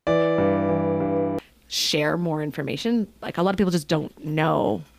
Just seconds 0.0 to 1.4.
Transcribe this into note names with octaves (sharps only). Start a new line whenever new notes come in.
E3 D5
G2
E3
G2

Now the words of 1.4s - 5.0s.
share more information. Like a lot of people just don't know